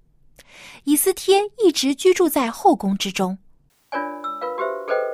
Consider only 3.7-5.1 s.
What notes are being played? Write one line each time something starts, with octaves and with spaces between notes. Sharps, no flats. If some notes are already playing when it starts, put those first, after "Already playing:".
D4 F4 A#4 C#5 D5 G#5
E6
F4 A#4 B4 F5
F#4 G4 B4 C5 E5
G#4 A4 B4 C5 D#5 G5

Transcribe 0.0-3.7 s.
伊斯帖一直居住在后宫之中，